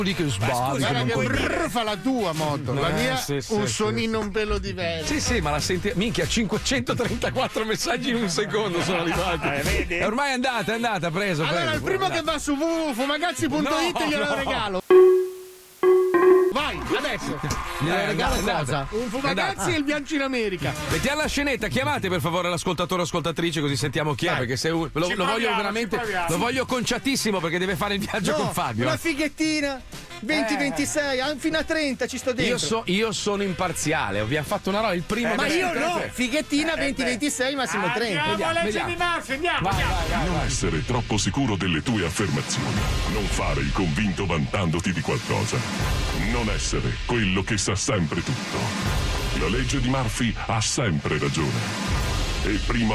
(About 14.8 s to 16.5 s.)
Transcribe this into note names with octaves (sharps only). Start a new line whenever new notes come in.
F#4
F#4
F4
F#4
F4